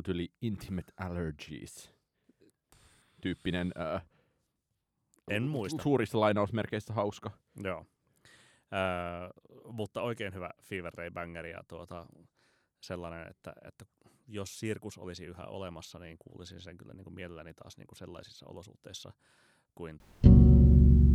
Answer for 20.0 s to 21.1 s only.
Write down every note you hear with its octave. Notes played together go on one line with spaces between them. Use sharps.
F1 C#2 A#2 F#3